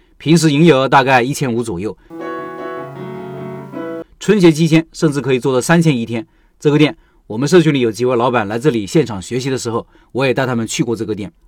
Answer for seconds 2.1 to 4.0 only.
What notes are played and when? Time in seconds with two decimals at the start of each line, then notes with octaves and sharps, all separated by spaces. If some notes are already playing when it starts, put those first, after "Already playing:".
Already playing: E3
2.19 B3 F#4 C#5 E5
2.38 E3
2.58 B3 F#4 C#5 E5
2.77 C#3
2.95 F#3 A3
3.15 C#3
3.34 F#3 A3
3.53 G3
3.72 C#4 E4 B4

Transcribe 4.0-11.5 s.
春节期间甚至可以做到三千一天。这个店，我们社群里有几位老板来这里现场学习的时候，我也带他们去过这个店。